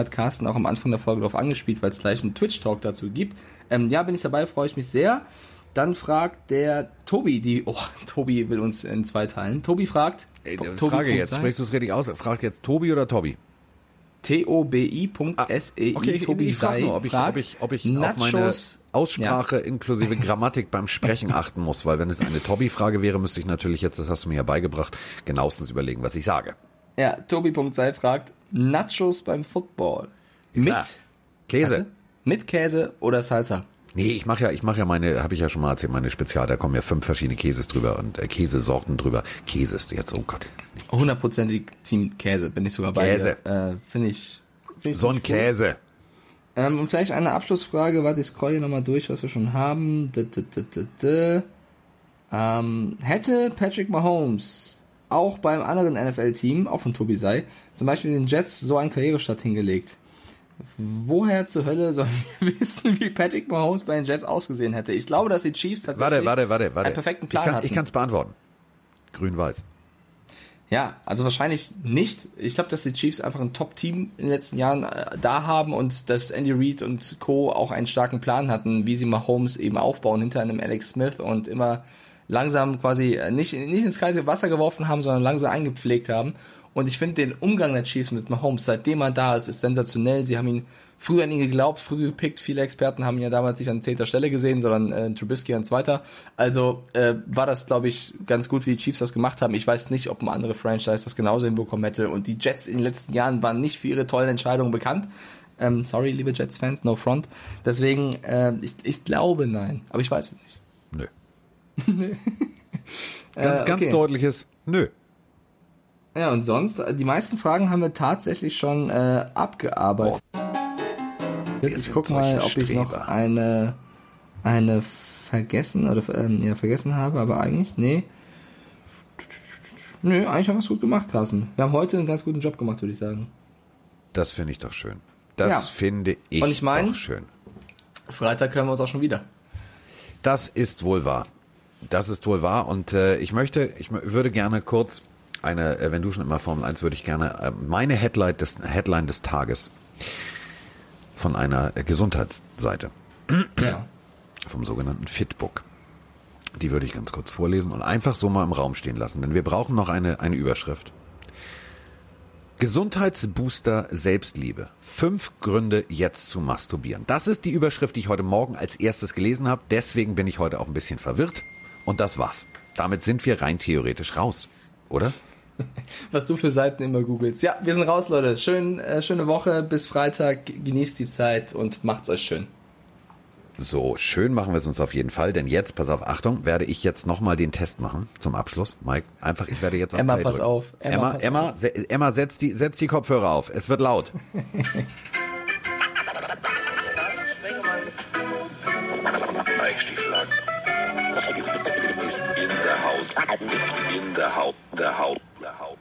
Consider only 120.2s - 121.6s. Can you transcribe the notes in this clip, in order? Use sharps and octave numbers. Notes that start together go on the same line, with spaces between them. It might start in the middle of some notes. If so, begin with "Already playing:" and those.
F#3 G3 D#4
C#4 G5 G#5
E4 F#4 G#4 A4 D#5
C4
E3 G#3 C#4 D#4 B4 C5
A2 F3 D4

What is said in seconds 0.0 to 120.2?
hat Carsten auch am Anfang der Folge darauf angespielt, weil es gleich einen Twitch-Talk dazu gibt. Ähm, ja, bin ich dabei, freue ich mich sehr. Dann fragt der Tobi, die, oh, Tobi will uns in zwei teilen. Tobi fragt, Ey, Tobi Frage jetzt, sprichst du es richtig aus? Fragt jetzt Tobi oder Tobi? T-O-B-I.S-E-I, Okay, ich, Tobi ich frage nur, ob ich, fragt, ob ich, ob ich auf meine Nachos, Aussprache inklusive Grammatik beim Sprechen achten muss, weil wenn es eine Tobi-Frage wäre, müsste ich natürlich jetzt, das hast du mir ja beigebracht, genauestens überlegen, was ich sage. ja, Tobi.sei fragt, Nachos beim Football. Mit. Käse. Warte, mit Käse oder Salsa? Nee, ich mache ja, ich mache ja meine, habe ich ja schon mal erzählt, meine Spezial, da kommen ja fünf verschiedene Käses drüber und äh, Käsesorten drüber. Käse ist jetzt, oh Gott. Hundertprozentig Team Käse, bin ich sogar bei Käse. dir. Äh, Finde ich, find ich So ein ziemlich cool. Käse. Ähm, und vielleicht eine Abschlussfrage, warte, ich scroll hier nochmal durch, was wir schon haben. -d -d -d. Ähm, hätte Patrick Mahomes auch beim anderen NFL-Team, auch von Tobi sei, zum Beispiel den Jets so einen Karrierestart hingelegt, woher zur Hölle sollen wir wissen, wie Patrick Mahomes bei den Jets ausgesehen hätte? Ich glaube, dass die Chiefs tatsächlich Warte, warte, warte, einen perfekten Plan ich kann, hatten. Ich kann es beantworten. Grün-Weiß. Ja, also wahrscheinlich nicht. Ich glaube, dass die Chiefs einfach ein Top-Team in den letzten Jahren äh, da haben und dass Andy Reid und Co. auch einen starken Plan hatten, wie sie Mahomes eben aufbauen hinter einem Alex Smith und immer langsam quasi äh, nicht, nicht ins kalte Wasser geworfen haben, sondern langsam eingepflegt haben. Und ich finde den Umgang der Chiefs mit Mahomes, seitdem er da ist, ist sensationell. Sie haben ihn früher an ihn geglaubt, früh gepickt. Viele Experten haben ihn ja damals nicht an zehnter Stelle gesehen, sondern äh, Trubisky an zweiter. Also äh, war das, glaube ich, ganz gut, wie die Chiefs das gemacht haben. Ich weiß nicht, ob ein andere Franchise das genauso hinbekommen hätte. Und die Jets in den letzten Jahren waren nicht für ihre tollen Entscheidungen bekannt. Ähm, sorry, liebe Jets-Fans, no front. Deswegen, äh, ich, ich glaube nein, aber ich weiß es nicht. Nö. Ganz, Äh, ganz okay. deutliches Nö. Ja, und sonst, äh, die meisten Fragen haben wir tatsächlich schon äh, abgearbeitet.